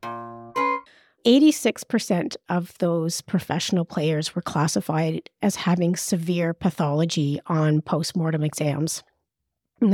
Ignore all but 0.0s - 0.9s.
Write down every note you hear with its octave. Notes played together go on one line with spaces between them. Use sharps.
A#2
C#4 B4 C6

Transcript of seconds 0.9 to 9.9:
86% of those professional players were classified as having severe pathology on postmortem exams. And